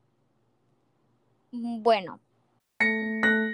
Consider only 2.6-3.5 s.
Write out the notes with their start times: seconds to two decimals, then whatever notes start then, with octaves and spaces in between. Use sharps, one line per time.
2.80 A3 A#6 C#7
3.02 A3
3.23 A3 F#6 A#6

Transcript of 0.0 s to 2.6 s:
Bueno,